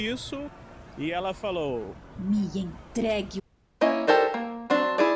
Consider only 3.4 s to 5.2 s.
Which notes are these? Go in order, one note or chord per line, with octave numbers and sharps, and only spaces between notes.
A#3 C#4 E4 D#5
G4 A4 A#4 C5 D5
A#3
F#3 C4 D4
E4 G#4 D5